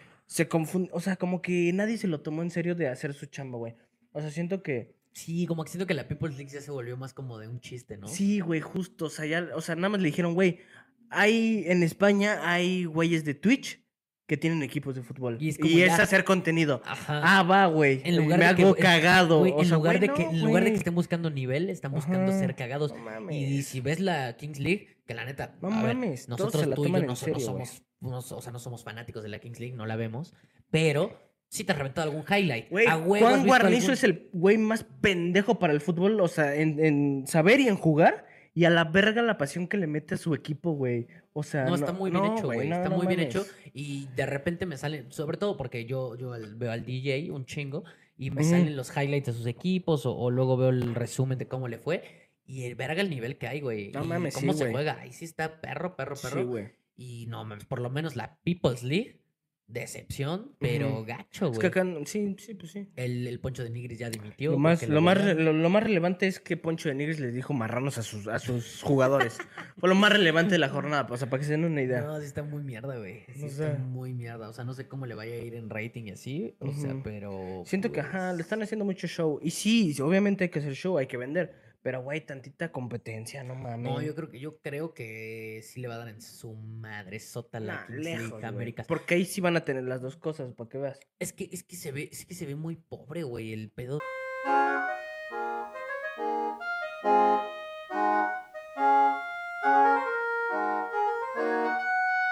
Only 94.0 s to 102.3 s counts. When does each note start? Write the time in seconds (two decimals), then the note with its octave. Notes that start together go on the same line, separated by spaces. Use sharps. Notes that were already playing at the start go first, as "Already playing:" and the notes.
Already playing: C5
94.44 C#4 F4 G#4 C#5
94.66 F#5
94.87 D#5
95.31 A#3 F4 G#4
95.74 C5
95.88 C#5
96.03 D#5
96.17 A#3 D#4 G#4
96.60 F5
96.82 D#5
97.03 G#3 C4 F4 G#4 D#5
97.89 G#3 D#4 F#4 D#5
98.12 F#5
98.54 D#5
98.76 C#4 G#4 F5
99.62 C#4 G#4 F#5
99.73 G#4
99.84 A#4
99.95 C5
100.06 A#4
100.49 G#3 D#4 F#4
100.92 G#4
101.06 A#4
101.21 C5
101.35 A#3 D#4 F#4 C#5
101.64 F#5
101.78 F#5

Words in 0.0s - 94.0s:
se confunde, o sea, como que nadie se lo tomó en serio de hacer su chamba, güey. O sea, siento que Sí, como que siento que la People's League ya se volvió más como de un chiste, ¿no? sí, güey, justo, o sea, ya, o sea, nada más le dijeron, güey, hay en España hay güeyes de Twitch que tienen equipos de fútbol Y y es hacer contenido. Ajá. Ah, va, güey. En lugar me que- hago en- cagado. En lugar de que, no, en lugar de que güey. estén buscando nivel, están buscando Ajá. ser cagados. No Y mames. si ves la Kings League, que la neta, No a mames, nosotros tú y yo no, serio, somos, o sea, no somos fanáticos de la Kings League, no la vemos, pero sí te ha reventado algún highlight. A has Juan Guarnizo algún- es el güey más pendejo para el fútbol, o sea, en, en saber y en jugar. Y a la verga la pasión que le mete a su equipo, güey. O sea, No, está muy bien no, hecho, güey. no, está no muy bien mames. hecho. Y de repente me salen, sobre todo porque yo, yo veo al DJ un chingo y me salen los highlights de sus equipos o, o luego veo el resumen de cómo le fue. Y el verga el nivel que hay, güey. No y mames, cómo sí, se juega. Ahí sí está perro, perro, perro. Sí, güey. y no mames, por lo menos la People's League, decepción, pero gacho, Es güey. que acá, sí, sí, pues sí. El, el Poncho de Nigris ya dimitió. Lo más, lo, más, re- lo, lo más relevante es que Poncho de Nigris les dijo marranos a sus, a sus jugadores. Fue lo más relevante de la jornada, o sea, para que se den una idea. No, sí está muy mierda, güey. Sí O está muy mierda. O sea, no sé cómo le vaya a ir en rating y así. O sea, pero. Siento que, ajá, le están haciendo mucho show. Y sí, obviamente hay que hacer show, hay que vender. Pero, güey, tantita competencia, no mames. No, yo creo que yo creo que sí le va a dar en su madre sota la Nah, Kings lejos. Américas. Porque ahí sí van a tener las dos cosas, para que veas. Es que, es que se ve, es que se ve muy pobre, güey, el pedo